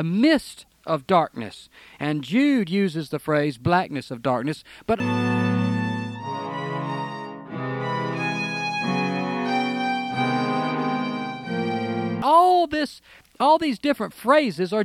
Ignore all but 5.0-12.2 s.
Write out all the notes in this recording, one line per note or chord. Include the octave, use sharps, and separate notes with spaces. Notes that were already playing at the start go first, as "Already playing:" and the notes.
Already playing: A2 F#3 B3 A5
A5
C#3 E3 G#3 A#5
B5
A#5
C3 E3 G#3
B5
G#5
C#3 F#3 B3
G5
G5
C3 D#3 G#3 B3 G5
G5
A2 F3 A#3 G5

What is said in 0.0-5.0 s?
mist of darkness, and Jude uses the phrase blackness of darkness. But